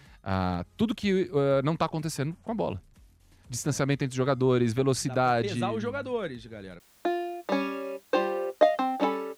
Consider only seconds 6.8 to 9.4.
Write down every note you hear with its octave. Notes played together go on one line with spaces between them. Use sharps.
F4
G3 C#4
G3 F4 G4 C5
D#5 F5
C4
G3 C#4 D4 A4 B5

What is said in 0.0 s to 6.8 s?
ah, tudo que ah, não está acontecendo com a bola. Distanciamento entre os jogadores, Dá velocidade. pesar os jogadores, galera.